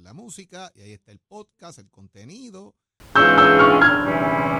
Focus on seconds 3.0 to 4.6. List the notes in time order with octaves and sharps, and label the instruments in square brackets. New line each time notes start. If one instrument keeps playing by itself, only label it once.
[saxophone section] G#2 E3 G#3 C#4 F4 [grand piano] E6 G6
[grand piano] E6 G6
C#6 F6
F6 G#6
[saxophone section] C3 E3 G3 C#4 E4